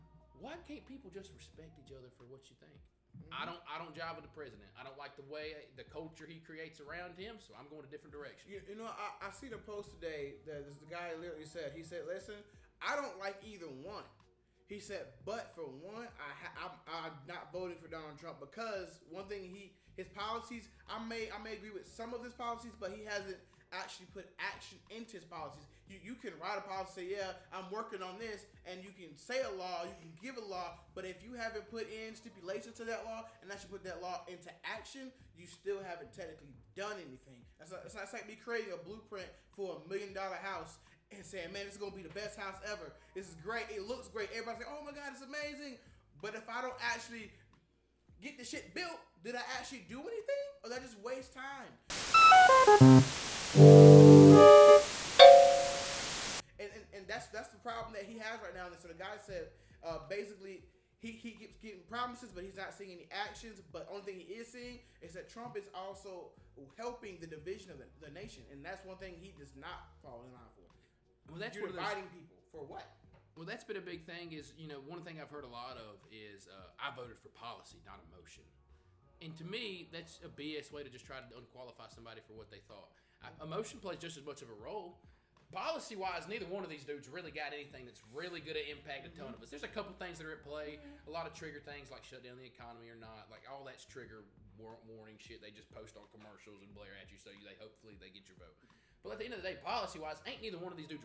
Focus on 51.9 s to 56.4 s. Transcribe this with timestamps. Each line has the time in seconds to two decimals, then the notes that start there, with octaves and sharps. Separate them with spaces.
52.14 E6
52.32 F#5
52.49 C5
52.67 G#4
52.81 C3
53.56 G2 D3
54.32 G#4 D5
55.19 C5 C#5 F5 F#5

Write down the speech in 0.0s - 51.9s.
why can't people just respect each other for what you think? I mm-hmm. don't. I don't jive with the president. I don't like the way the culture he creates around him. So I'm going a different direction. You, you know, I, I see the post today that this, the guy literally said. He said, "Listen, I don't like either one." He said, "But for one, I ha- I'm, I'm not voting for Donald Trump because one thing he his policies. I may I may agree with some of his policies, but he hasn't actually put action into his policies. You you can write a policy, say, yeah, I'm working on this, and you can say a law, you can give a law, but if you haven't put in stipulations to that law and actually put that law into action, you still haven't technically done anything. That's like, it's like me creating a blueprint for a million dollar house and saying, man, this is gonna be the best house ever. This is great. It looks great. Everybody's like, oh my god, it's amazing. But if I don't actually get the shit built, did I actually do anything, or did I just waste time?